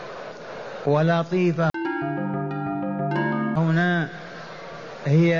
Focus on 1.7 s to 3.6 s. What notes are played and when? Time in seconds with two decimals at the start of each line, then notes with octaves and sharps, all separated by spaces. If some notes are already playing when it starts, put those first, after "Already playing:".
1.74 E4
1.85 D4 F4
2.02 D3
2.17 G3
2.34 D3
2.51 D4
2.66 D3
2.82 G3
2.99 D3
3.11 E4
3.15 A3 F4
3.32 C4